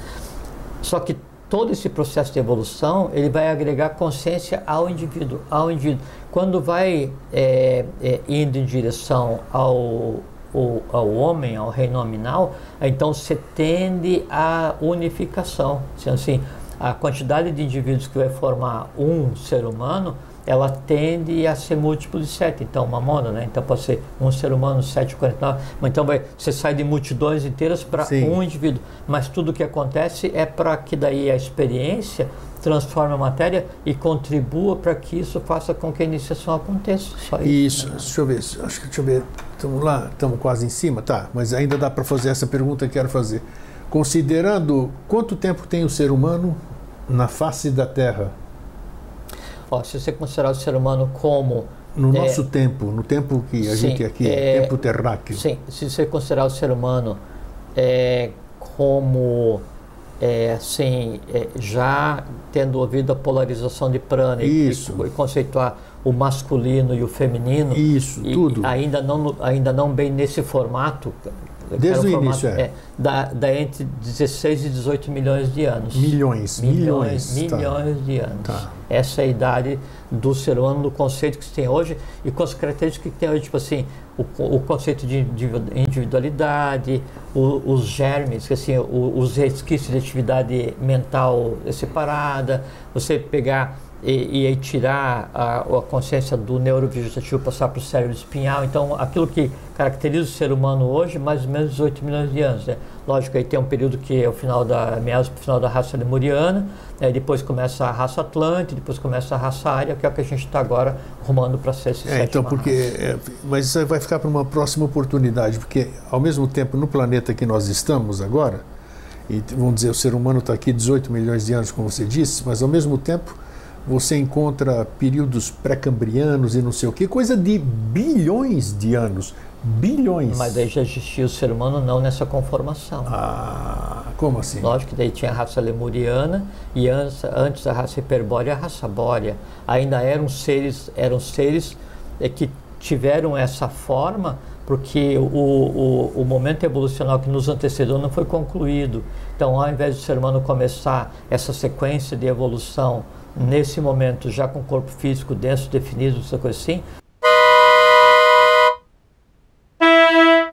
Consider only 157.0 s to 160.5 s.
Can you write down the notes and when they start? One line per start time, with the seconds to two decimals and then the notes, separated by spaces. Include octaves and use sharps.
157.24 B4 D#5 B5 C6
159.81 E4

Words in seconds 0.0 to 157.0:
Só que todo esse processo de evolução ele vai agregar consciência ao indivíduo, ao indivíduo. Quando vai é, é, indo em direção ao, ao, ao homem, ao reino nominal, então você tende à unificação. Sendo assim, a quantidade de indivíduos que vai formar um ser humano ela tende a ser múltiplo de 7, então uma mono, né? Então pode ser um ser humano, 7, 49, mas então vai, você sai de multidões inteiras para um indivíduo. Mas tudo o que acontece é para que daí a experiência transforme a matéria e contribua para que isso faça com que a iniciação aconteça. Só Isso, né? deixa eu ver, acho que deixa eu ver, estamos lá, estamos quase em cima, tá, mas ainda dá para fazer essa pergunta que quero fazer. Considerando quanto tempo tem o ser humano na face da Terra, Ó, se você considerar o ser humano como no É. nosso tempo, no tempo que a Sim, gente aqui, é, tempo terráqueo. Sim, se você considerar o ser humano é, como é, assim, é, já tendo ouvido a polarização de prana e- Isso. e, conceituar o masculino e o feminino, Isso, e tudo. ainda não, ainda não bem nesse formato. Desde o formato, início, é. da, da entre 16 e 18 milhões de anos. Milhões, milhões. Milhões, tá. milhões de anos. Tá. Essa é a idade do ser humano, no conceito que se tem hoje e com as características que tem hoje, tipo assim, o, o conceito de individu- individualidade, o- os germes, que assim, o- os resquícios de atividade mental separada, você pegar e, e aí tirar a, a consciência do neurovegetativo passar para o cérebro espinhal. Então, aquilo que caracteriza o ser humano hoje, mais ou menos 18 milhões de anos. Né? Lógico, aí tem um período que é o final da meados para o final da raça lemuriana, né? depois começa a raça atlântica, depois começa a raça área, que é o que a gente está agora rumando para ser esse É, então, porque. é, mas isso vai ficar para uma próxima oportunidade, porque ao mesmo tempo, no planeta que nós estamos agora, e vamos dizer, o ser humano está aqui 18 milhões de anos, como você disse, mas ao mesmo tempo você encontra períodos pré-cambrianos e não sei o que, coisa de bilhões de anos. Bilhões. Mas aí já existia o ser humano não nessa conformação. Ah, como assim? Lógico que daí tinha a raça lemuriana e antes, antes a raça hiperbórea e a raça bórea. Ainda eram seres, eram seres eh, que tiveram essa forma porque o, o, o momento evolucional que nos antecedeu não foi concluído. Então, ao invés do ser humano começar essa sequência de evolução nesse momento já com o corpo físico denso, definido, essa coisa assim,